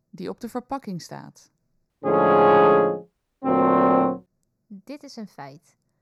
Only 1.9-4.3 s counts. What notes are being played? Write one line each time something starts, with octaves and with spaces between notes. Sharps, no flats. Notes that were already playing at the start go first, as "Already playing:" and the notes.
A2 D3 F3 G#3 C#4 G#4
D2 A#2 F#3 C4